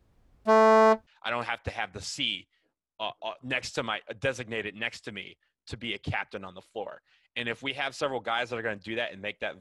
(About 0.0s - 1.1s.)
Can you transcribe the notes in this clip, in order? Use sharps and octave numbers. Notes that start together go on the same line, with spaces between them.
A3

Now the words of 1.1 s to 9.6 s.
I don't have to have the C uh, uh, next to my uh, designated next to me to be a captain on the floor. And if we have several guys that are going to do that and make that